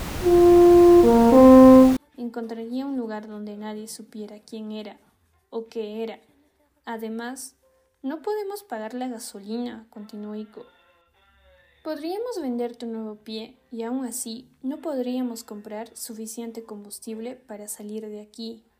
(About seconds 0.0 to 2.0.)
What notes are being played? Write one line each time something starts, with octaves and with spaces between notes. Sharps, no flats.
F4
A#3
C4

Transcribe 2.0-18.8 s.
encontraría un lugar donde nadie supiera quién era o qué era. Además, no podemos pagar la gasolina, continuó Iko. Podríamos vender tu nuevo pie y aún así no podríamos comprar suficiente combustible para salir de aquí